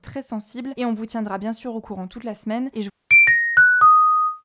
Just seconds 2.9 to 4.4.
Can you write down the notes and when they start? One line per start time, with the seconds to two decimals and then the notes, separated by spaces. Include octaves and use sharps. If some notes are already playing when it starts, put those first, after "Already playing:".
3.11 D7
3.27 A#6
3.57 F#6
3.81 D#6